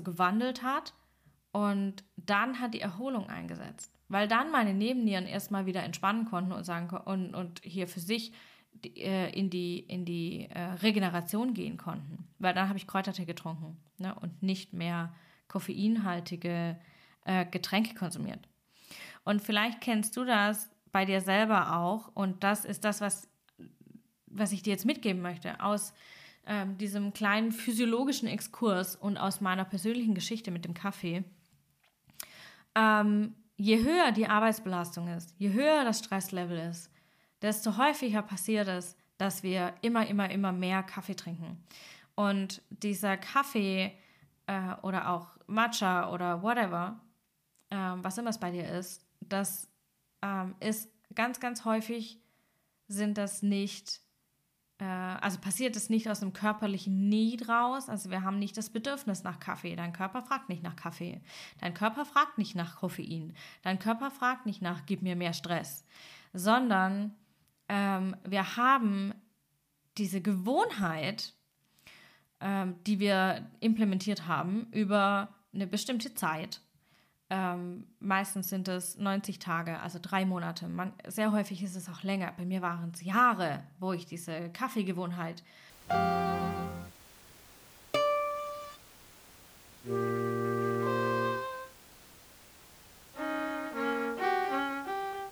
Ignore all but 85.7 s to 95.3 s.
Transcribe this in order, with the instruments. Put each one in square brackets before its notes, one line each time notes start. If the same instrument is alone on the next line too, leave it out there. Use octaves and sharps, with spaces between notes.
[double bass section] F2 F3 G#3 [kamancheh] G4 [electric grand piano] F5
[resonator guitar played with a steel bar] D5
[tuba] A#2 [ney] G4
[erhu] C5
[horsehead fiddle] C#4 D#4
A#3 C#4
F#4 G4
C#4
G4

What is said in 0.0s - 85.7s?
gewandelt hat. Und dann hat die Erholung eingesetzt, weil dann meine Nebennieren erstmal wieder entspannen konnten und sagen und, und hier für sich in die, in die äh, Regeneration gehen konnten. Weil dann habe ich Kräutertee getrunken ne, und nicht mehr koffeinhaltige äh, Getränke konsumiert. Und vielleicht kennst du das bei dir selber auch. Und das ist das, was, was ich dir jetzt mitgeben möchte aus ähm, diesem kleinen physiologischen Exkurs und aus meiner persönlichen Geschichte mit dem Kaffee. Ähm, je höher die Arbeitsbelastung ist, je höher das Stresslevel ist, desto häufiger passiert es, dass wir immer, immer, immer mehr Kaffee trinken. Und dieser Kaffee äh, oder auch Matcha oder whatever, äh, was immer es bei dir ist, das ähm, ist ganz, ganz häufig sind das nicht, äh, also passiert es nicht aus einem körperlichen Need raus. Also wir haben nicht das Bedürfnis nach Kaffee. Dein Körper fragt nicht nach Kaffee. Dein Körper fragt nicht nach Koffein. Dein Körper fragt nicht nach, gib mir mehr Stress. Sondern ähm, wir haben diese Gewohnheit, ähm, die wir implementiert haben über eine bestimmte Zeit. Ähm, meistens sind es 90 Tage, also drei Monate. Man, sehr häufig ist es auch länger. Bei mir waren es Jahre, wo ich diese Kaffeegewohnheit